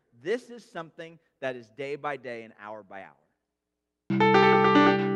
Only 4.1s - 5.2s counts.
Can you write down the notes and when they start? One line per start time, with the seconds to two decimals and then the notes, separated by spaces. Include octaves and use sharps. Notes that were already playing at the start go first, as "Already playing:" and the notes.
Already playing: C3 G3 E4
4.20 A4
4.34 G4
4.43 A4
4.53 G4
4.64 G4
4.75 D4
4.86 G4